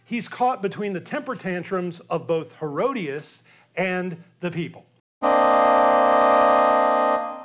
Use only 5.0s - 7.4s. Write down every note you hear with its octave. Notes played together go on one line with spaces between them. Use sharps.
A#3 C4 D4 D#5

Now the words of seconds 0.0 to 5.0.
He's caught between the temper tantrums of both Herodias and the people.